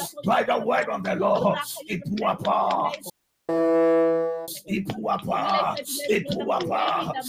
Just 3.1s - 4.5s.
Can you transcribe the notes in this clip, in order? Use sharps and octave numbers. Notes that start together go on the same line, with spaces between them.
E3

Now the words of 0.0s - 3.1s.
by the word of the Lord. Ipuapa,